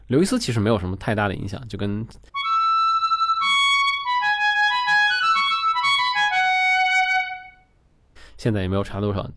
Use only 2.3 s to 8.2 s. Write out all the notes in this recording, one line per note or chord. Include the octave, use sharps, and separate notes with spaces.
C#6
E6
C#6
B5
G#5
G#5
G#5
B5
G#5
F#6
E6
C#6
E6
E6
B5
C#6
B5
G#5
F#5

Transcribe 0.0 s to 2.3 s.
刘易斯其实没有什么太大的影响，就跟